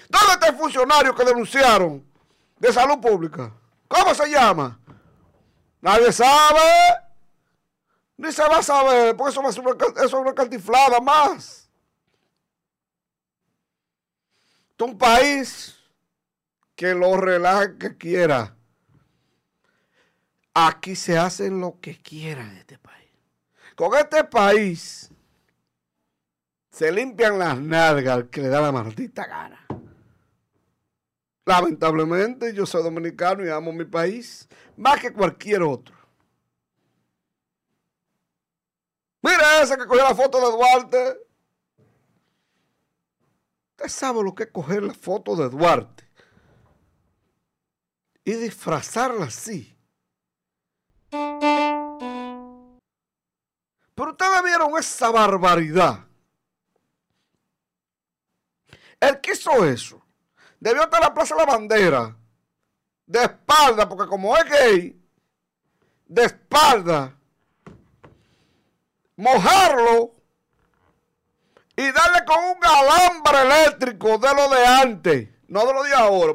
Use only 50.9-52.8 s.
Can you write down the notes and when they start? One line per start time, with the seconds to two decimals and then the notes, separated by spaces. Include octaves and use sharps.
51.13 D4
51.42 D4
52.01 B3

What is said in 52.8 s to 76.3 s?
pero ustedes vieron esa barbaridad. El que hizo eso debió estar en la Plaza la Bandera de espalda, porque como es gay, de espalda, mojarlo y darle con un alambre eléctrico de lo de antes, no de lo de ahora,